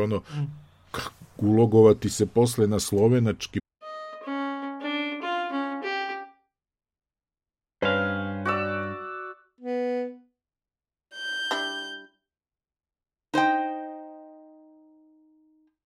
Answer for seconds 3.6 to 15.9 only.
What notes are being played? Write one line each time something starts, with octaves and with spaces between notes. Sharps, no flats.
D#5
C#4
D4
F4
C#4
G4
G2 C#4 B4 C5 F5
F#4 D5 E6
B3
G6
G3 D4 E4
D#4 C5 D#5 G5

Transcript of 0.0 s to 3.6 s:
ono, ulogovati se posle na slovenački,